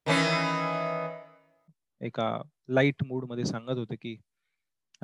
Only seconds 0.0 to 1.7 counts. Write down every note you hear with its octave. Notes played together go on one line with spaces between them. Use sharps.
D#3 E3 C#4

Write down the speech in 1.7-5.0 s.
एका लाइट मूडमध्ये सांगत होते की